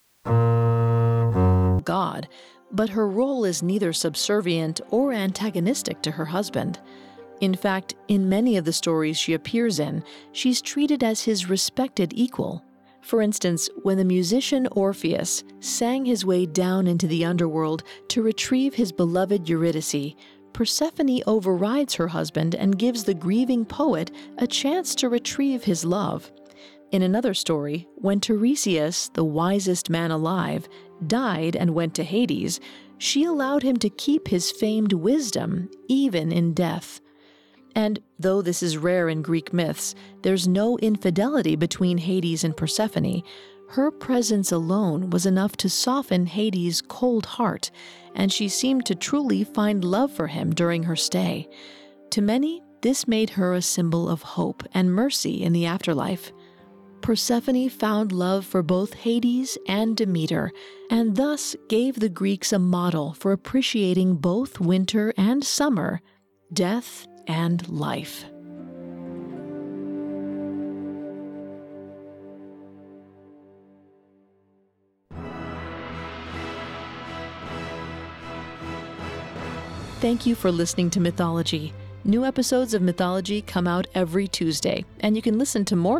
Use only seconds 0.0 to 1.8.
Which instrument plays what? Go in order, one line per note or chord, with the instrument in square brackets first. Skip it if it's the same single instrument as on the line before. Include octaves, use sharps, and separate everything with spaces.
[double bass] A#2
F#2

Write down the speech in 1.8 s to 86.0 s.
god, but her role is neither subservient or antagonistic to her husband. In fact, in many of the stories she appears in, she's treated as his respected equal. For instance, when the musician Orpheus sang his way down into the underworld to retrieve his beloved Eurydice, Persephone overrides her husband and gives the grieving poet a chance to retrieve his love. In another story, when Tiresias, the wisest man alive, died and went to Hades, she allowed him to keep his famed wisdom even in death. And though this is rare in Greek myths, there's no infidelity between Hades and Persephone. Her presence alone was enough to soften Hades' cold heart, and she seemed to truly find love for him during her stay. To many, this made her a symbol of hope and mercy in the afterlife. Persephone found love for both Hades and Demeter, and thus gave the Greeks a model for appreciating both winter and summer, death and life. Thank you for listening to Mythology. New episodes of Mythology come out every Tuesday, and you can listen to more